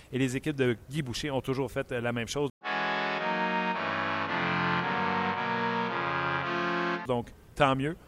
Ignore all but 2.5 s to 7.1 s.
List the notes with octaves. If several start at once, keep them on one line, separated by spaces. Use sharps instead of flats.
E3 G#3 C#4 F#4 A4
F#3 A#3 D#4
G2 E3 A3 C#4
F2 C3 F3 A3 D4
G2 D3 F#3 A#3
B2 F#3 A#3
F2 C#3 F3
F3 A3 C#4 F4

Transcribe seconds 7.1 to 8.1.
Donc, tant mieux.